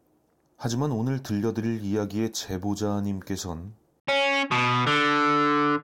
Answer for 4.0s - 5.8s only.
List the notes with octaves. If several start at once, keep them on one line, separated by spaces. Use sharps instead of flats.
C#4
B2
D3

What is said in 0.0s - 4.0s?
하지만 오늘 들려드릴 이야기의 제보자님께선